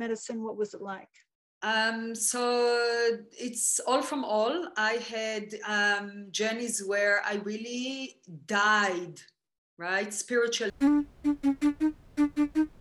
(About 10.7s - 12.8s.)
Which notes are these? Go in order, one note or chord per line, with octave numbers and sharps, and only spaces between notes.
C#4
D4
D4
C#4
D4
D#4
D4
D4
D#4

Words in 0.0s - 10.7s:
medicine? What was it like? Um, so it's all from all. I had um, journeys where i really died right? Spiritual